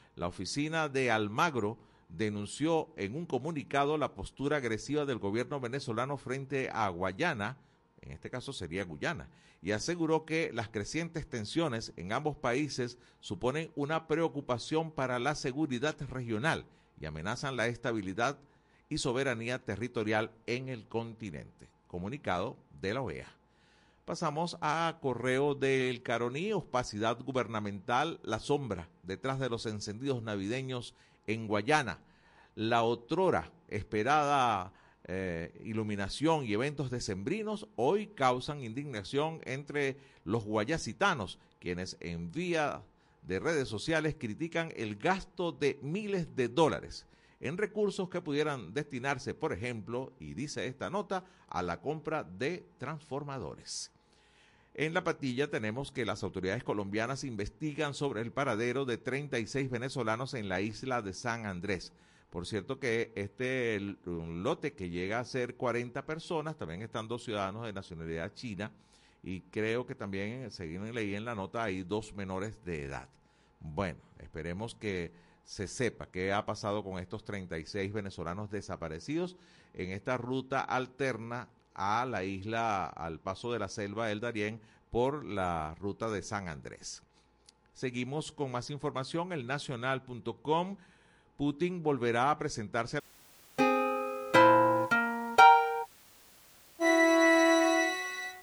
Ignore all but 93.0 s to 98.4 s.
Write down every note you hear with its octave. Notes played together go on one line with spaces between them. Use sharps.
C4 G#4
A#2 E4 C5 A5
A#3
A#4 G5 A#5
E4 F#4 B6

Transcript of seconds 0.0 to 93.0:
La oficina de Almagro denunció en un comunicado la postura agresiva del gobierno venezolano frente a Guayana, en este caso sería Guyana, y aseguró que las crecientes tensiones en ambos países suponen una preocupación para la seguridad regional y amenazan la estabilidad y soberanía territorial en el continente. Comunicado de la OEA. Pasamos a correo del Caroní, opacidad gubernamental, la sombra detrás de los encendidos navideños en Guayana. La otrora esperada eh, iluminación y eventos decembrinos hoy causan indignación entre los guayacitanos, quienes en vía de redes sociales critican el gasto de miles de dólares en recursos que pudieran destinarse, por ejemplo, y dice esta nota, a la compra de transformadores. En la patilla tenemos que las autoridades colombianas investigan sobre el paradero de 36 venezolanos en la isla de San Andrés. Por cierto que este lote que llega a ser 40 personas, también están dos ciudadanos de nacionalidad china y creo que también, según leí en la nota, hay dos menores de edad. Bueno, esperemos que se sepa qué ha pasado con estos 36 venezolanos desaparecidos en esta ruta alterna a la isla, al paso de la selva del Darién por la ruta de San Andrés. Seguimos con más información, el nacional.com. Putin volverá a presentarse a